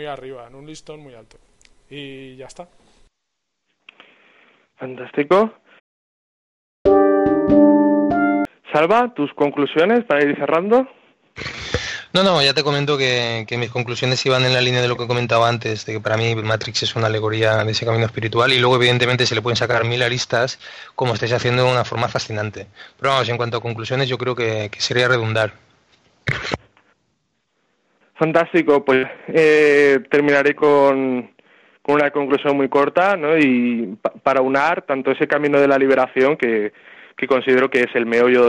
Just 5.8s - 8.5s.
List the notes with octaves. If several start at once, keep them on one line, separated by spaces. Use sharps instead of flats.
D4 G4 G#4 D5 D#5
D#4
G#3 D4 D5
D4 F5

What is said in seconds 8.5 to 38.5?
Salva, tus conclusiones para ir cerrando. No, no, ya te comento que, mis conclusiones iban en la línea de lo que he comentado antes, de que para mí Matrix es una alegoría de ese camino espiritual y luego evidentemente se le pueden sacar mil aristas como estáis haciendo de una forma fascinante. Pero vamos, en cuanto a conclusiones yo creo que, sería redundar. Fantástico, pues eh, terminaré con, con una conclusión muy corta ¿no? y para unar tanto ese camino de la liberación que que considero que es el meollo